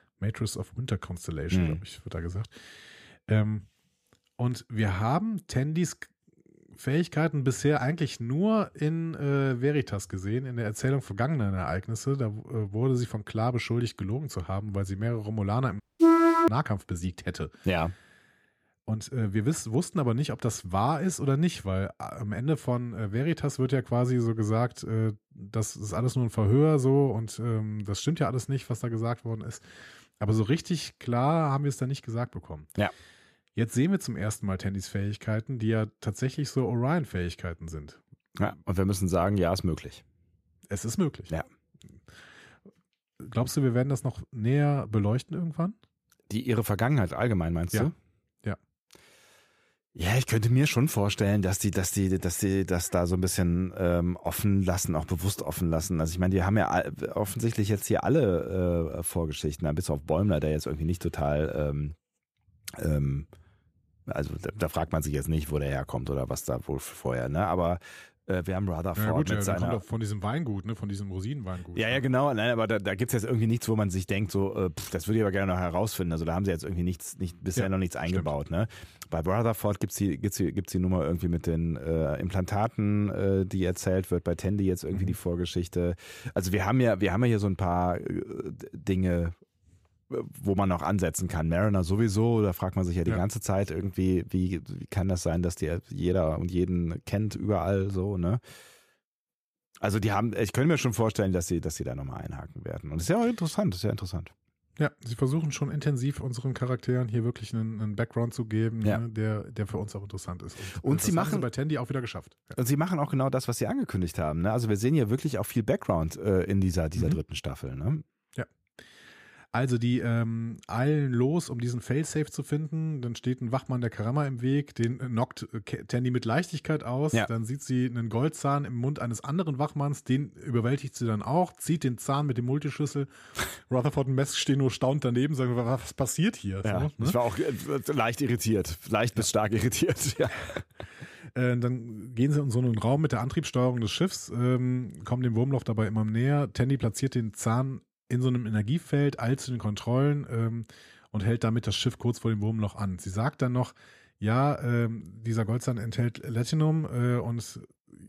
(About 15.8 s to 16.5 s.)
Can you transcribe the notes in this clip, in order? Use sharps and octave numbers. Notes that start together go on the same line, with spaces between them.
E4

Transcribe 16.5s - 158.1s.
Nahkampf besiegt hätte. Ja. Und äh, wir wiss, wussten aber nicht, ob das wahr ist oder nicht, weil äh, am Ende von äh, Veritas wird ja quasi so gesagt, äh, das ist alles nur ein Verhör so und ähm, das stimmt ja alles nicht, was da gesagt worden ist. Aber so richtig klar haben wir es da nicht gesagt bekommen. Ja. Jetzt sehen wir zum ersten Mal Tandys Fähigkeiten, die ja tatsächlich so Orion-Fähigkeiten sind. Ja, und wir müssen sagen, ja, ist möglich. Es ist möglich. Ja. Glaubst du, wir werden das noch näher beleuchten irgendwann? Die ihre Vergangenheit allgemein, meinst Ja. du? Ja. Ich könnte mir schon vorstellen, dass die, dass die, dass die das da so ein bisschen ähm, offen lassen, auch bewusst offen lassen. Also ich meine, die haben ja offensichtlich jetzt hier alle äh, Vorgeschichten, bis auf Bäumler, der jetzt irgendwie nicht total, ähm, ähm, also da, da fragt man sich jetzt nicht, wo der herkommt oder was da wohl vorher, ne? Aber wir haben Rutherford Ja, gut, mit ja, seiner kommt auch von diesem Weingut, ne, von diesem Rosinenweingut. ja, ja, genau. Nein, aber da, da gibt's jetzt irgendwie nichts, wo man sich denkt, so, äh, pff, das würde ich aber gerne noch herausfinden. Also da haben sie jetzt irgendwie nichts, nicht, bisher Ja, noch nichts eingebaut. Ne? Bei Rutherford gibt's die, gibt's die, gibt's die Nummer irgendwie mit den äh, Implantaten, äh, die erzählt wird. Bei Tandy jetzt irgendwie Mhm. die Vorgeschichte. Also wir haben ja, wir haben ja hier so ein paar äh, Dinge, äh, wo man noch ansetzen kann. Mariner sowieso, da fragt man sich ja die Ja. ganze Zeit irgendwie, wie, wie kann das sein, dass die jeder und jeden kennt überall so, ne? Also die haben, ich könnte mir schon vorstellen, dass sie, dass sie da nochmal einhaken werden. Und das ist ja auch interessant, das ist ja interessant. Ja, sie versuchen schon intensiv unseren Charakteren hier wirklich einen, einen Background zu geben, Ja. ne, der, der für uns auch interessant ist. Und das sie haben machen- bei Tandy auch wieder geschafft. Ja. Und sie machen auch genau das, was sie angekündigt haben. Ne? Also wir sehen ja wirklich auch viel Background äh, in dieser, dieser Mhm. dritten Staffel. Ne? Also die ähm, eilen los, um diesen Failsafe zu finden. Dann steht ein Wachmann der Karama im Weg, den äh, knockt äh, Tandy mit Leichtigkeit aus. Ja. Dann sieht sie einen Goldzahn im Mund eines anderen Wachmanns, den überwältigt sie dann auch, zieht den Zahn mit dem Multischlüssel. Rutherford und Mesk stehen nur staunt daneben, sagen, was passiert hier? Ja, So, ne? ich war auch äh, leicht irritiert, leicht bis stark irritiert. Ja. Äh, dann gehen sie in so einen Raum mit der Antriebssteuerung des Schiffs, ähm, kommen dem Wurmloch dabei immer näher. Tandy platziert den Zahn in so einem Energiefeld, eilt zu den Kontrollen ähm, und hält damit das Schiff kurz vor dem Wurmloch an. Sie sagt dann noch, ja, ähm, dieser Goldzahn enthält Latinum äh, und